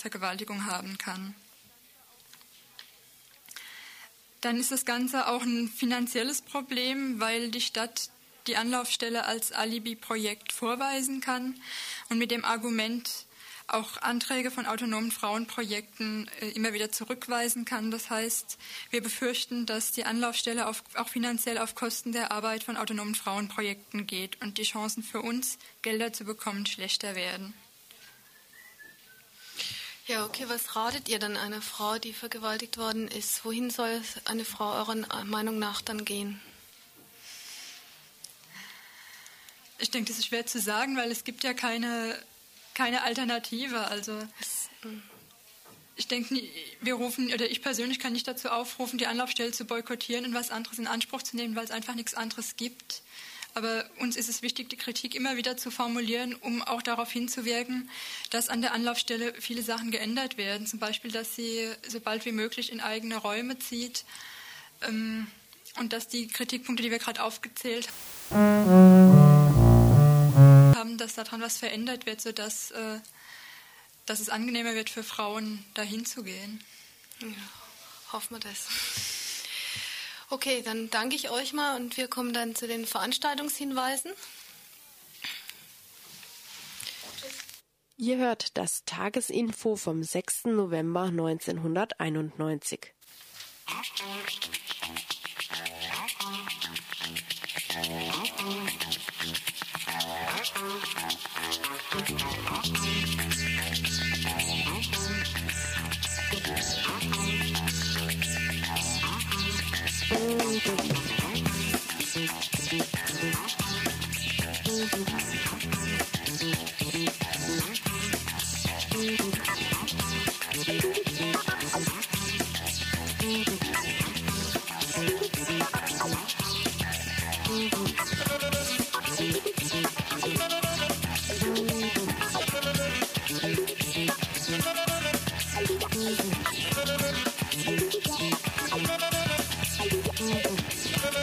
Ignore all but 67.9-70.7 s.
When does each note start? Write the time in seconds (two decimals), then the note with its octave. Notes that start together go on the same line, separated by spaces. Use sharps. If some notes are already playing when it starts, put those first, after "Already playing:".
68.33 G#3
68.67 F#3
69.08 D3
69.55 A#1
69.94 D3
70.33 C#3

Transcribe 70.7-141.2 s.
haben, dass daran was verändert wird, sodass äh, dass es angenehmer wird für Frauen, dahin zu gehen. Ja, hoffen wir das. Okay, dann danke ich euch mal und wir kommen dann zu den Veranstaltungshinweisen. Ihr hört das Tagesinfo vom 6. November 1991. Ja,